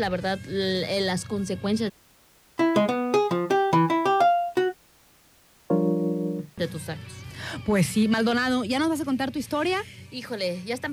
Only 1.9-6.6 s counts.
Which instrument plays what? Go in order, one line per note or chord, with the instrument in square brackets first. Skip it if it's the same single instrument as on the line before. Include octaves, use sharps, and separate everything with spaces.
[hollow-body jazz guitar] E4
G#3
B3
G#4
F3
G4
E3
E4
G4
F5
F#4
[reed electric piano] F3 G3 D4 F4 A#4 C#5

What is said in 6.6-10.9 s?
de tus actos. Pues sí, Maldonado, ¿ya nos vas a contar tu historia? Híjole, ¿ya están